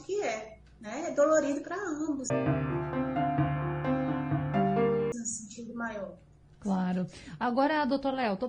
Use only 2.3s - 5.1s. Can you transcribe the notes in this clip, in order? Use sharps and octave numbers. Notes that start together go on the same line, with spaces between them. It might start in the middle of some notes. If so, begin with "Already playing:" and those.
Already playing: C3 A#3 D5 E5
D2
F3
C4
D3 F5
D2
F3
C4
D3
D2
G3 F5
A#3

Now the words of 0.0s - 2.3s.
que é. Né? É dolorido para ambos